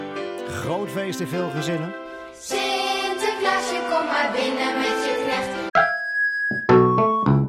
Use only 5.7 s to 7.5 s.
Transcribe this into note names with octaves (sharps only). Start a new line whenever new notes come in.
E5 F5 G5 G#6
B1 B2 A4 C#6
A3
C#2 E4